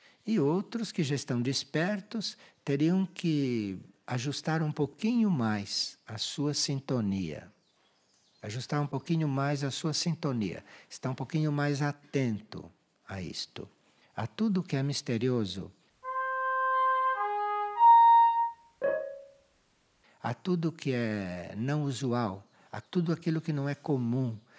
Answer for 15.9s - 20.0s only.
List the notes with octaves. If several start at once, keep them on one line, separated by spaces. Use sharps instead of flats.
C5
G#4
A#5
C5 C#5 D#5